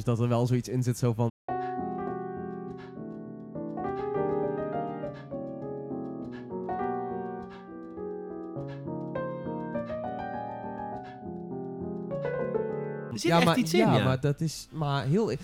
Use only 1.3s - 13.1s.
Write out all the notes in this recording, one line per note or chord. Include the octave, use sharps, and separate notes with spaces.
C3 F#4
F3 G#3 C4
G4
C3 F#4
F3 G#3 C4
C3
E3 A3 D4
C3
E3 A3 D4
F#4
C3 G4
G#4
D#3 G3 A#3 D4 G4
G#4
C3 D5
D#5
D#3 G3 A#3 D4 F5
C#3 D5
F#3 A3 C4 E4 C#5
C#3 G#4
F#3 A3 C4 E4
B2
F#3 A#3
F#4
B2 G4
F#3 A#3
F#3
B3 E4
F#3 G#4
B3 E4
C#3
F3 A#3 D#4
C#3 C5
F3 A#3 D#4
A#2 D5
D#5
G3 A#3 C#4 F#5
G5
A#2 G#5
A5
G3 A#3 C#4 A5
G#5
C3 F#5
F3 G#3
C3
F3 G#3
D3 C#5
B4
C5
F#3 A3 B4
A4
D3 G#4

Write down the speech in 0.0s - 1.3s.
Is dat er wel zoiets in zit zo van...